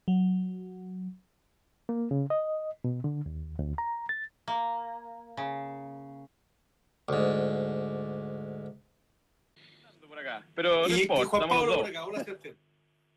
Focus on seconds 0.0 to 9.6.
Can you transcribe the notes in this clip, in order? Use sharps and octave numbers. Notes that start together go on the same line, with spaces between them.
F#3
A#3
C#3
D#5
B2
D3
D#2
D2
A#5
A6
A#3
C#3
D2 G#2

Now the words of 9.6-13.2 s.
Por acá. Pero no y, importa, y Juan Pablo por acá, hola Sebastián.